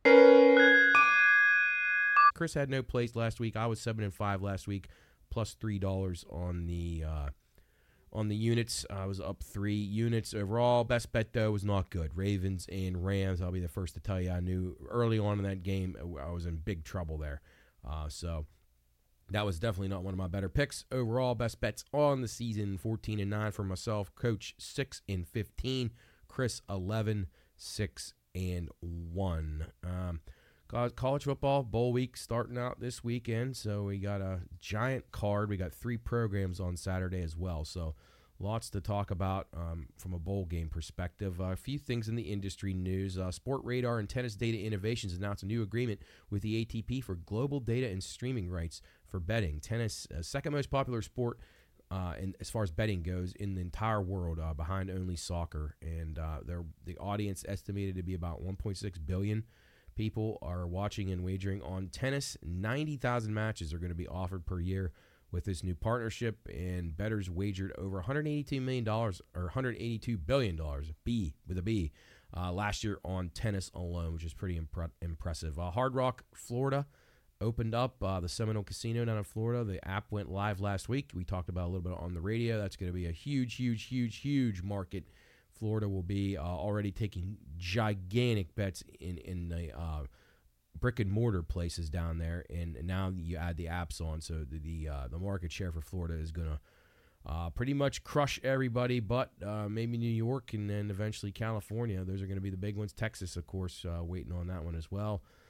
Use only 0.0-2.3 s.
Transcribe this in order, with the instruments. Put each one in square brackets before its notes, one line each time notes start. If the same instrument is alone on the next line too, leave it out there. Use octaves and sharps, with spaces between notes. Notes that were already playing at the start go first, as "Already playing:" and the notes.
[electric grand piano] C#4 A#4 B4 [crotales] C7
[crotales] F#6 G#6
[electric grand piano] D6 [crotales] D#7
[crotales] D6